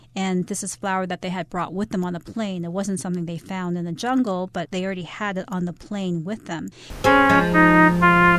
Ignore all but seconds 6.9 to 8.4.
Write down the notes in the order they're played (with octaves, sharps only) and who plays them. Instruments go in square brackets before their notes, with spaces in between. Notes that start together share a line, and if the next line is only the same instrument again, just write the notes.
[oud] G#3 C4 [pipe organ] C#4
[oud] F3 G#3
[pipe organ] D#4
F4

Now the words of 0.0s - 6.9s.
And this is flour that they had brought with them on the plane. It wasn't something they found in the jungle, but they already had it on the plane with them.